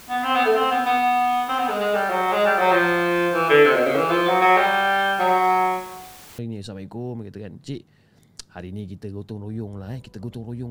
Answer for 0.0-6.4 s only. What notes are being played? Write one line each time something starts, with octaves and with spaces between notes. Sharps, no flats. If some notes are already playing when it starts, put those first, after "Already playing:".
B3
C4
B3
A3
C4
B3
B3
C4
B3
G#3
G#3
G3
F#3
G#3
G3
F#3
F3
E3
D3
C3
B2
C#3
E3
F3
F#3
F#3
G3
F#3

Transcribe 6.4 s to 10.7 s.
hari ni. Assalamualaikum, kata kan. Cik, hari ni kita gotong royong lah eh. Kita gotong royong